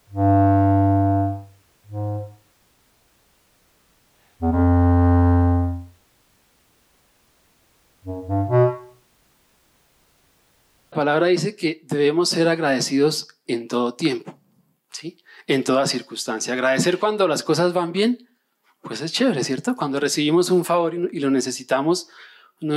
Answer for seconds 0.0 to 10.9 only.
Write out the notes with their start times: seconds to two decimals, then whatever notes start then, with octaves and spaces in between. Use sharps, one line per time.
0.10 G2
1.86 G#2
4.42 E2
4.52 F2
8.05 F#2
8.27 G2
8.49 B2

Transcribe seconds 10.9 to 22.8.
palabra dice que debemos ser agradecidos en todo tiempo, ¿sí? En toda circunstancia. Agradecer cuando las cosas van bien, pues es chévere, ¿cierto? Cuando recibimos un favor y lo necesitamos, uno